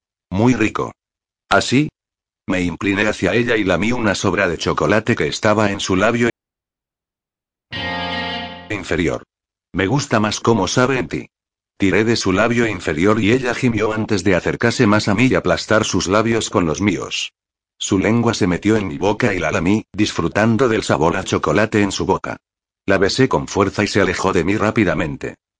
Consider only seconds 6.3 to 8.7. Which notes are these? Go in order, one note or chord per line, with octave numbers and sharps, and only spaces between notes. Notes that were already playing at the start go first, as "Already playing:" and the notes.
F2 F3 A#3 C#4